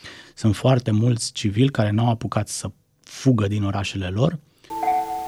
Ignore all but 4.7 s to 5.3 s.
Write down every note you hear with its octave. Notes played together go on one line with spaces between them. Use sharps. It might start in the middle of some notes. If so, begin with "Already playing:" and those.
Already playing: E4 A4 C#5 A5
F#5